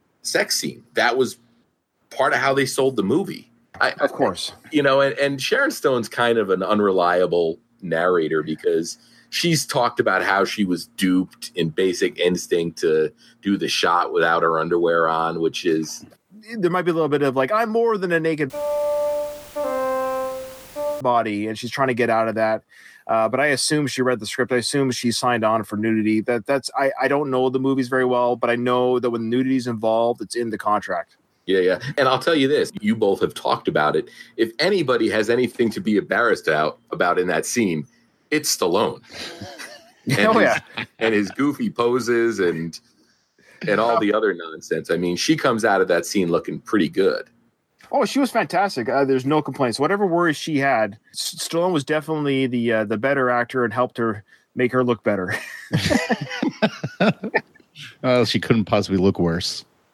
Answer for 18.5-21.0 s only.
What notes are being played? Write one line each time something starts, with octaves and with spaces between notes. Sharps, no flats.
D4
D4
C4
D4